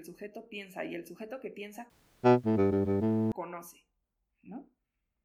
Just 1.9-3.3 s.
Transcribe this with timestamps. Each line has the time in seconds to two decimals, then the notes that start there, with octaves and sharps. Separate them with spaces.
2.24 B2
2.46 A2
2.57 G2
2.72 G2
2.86 G2
3.01 A2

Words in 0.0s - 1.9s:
sujeto piensa y el sujeto que piensa